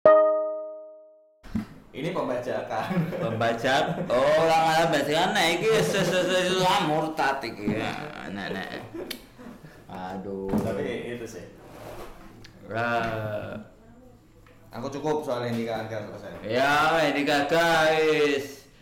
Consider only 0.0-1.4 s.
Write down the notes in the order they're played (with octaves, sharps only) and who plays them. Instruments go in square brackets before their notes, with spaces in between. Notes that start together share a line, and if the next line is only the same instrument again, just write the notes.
[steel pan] D#5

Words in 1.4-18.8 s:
Ini pembajakan Pembajak. Oh, orang Arab bajingan nah iki sesuatu murtad iki. Nek nek. Aduh. Tapi itu sih Lah, Aku cukup soal ini kan selesai Ya, ini guys.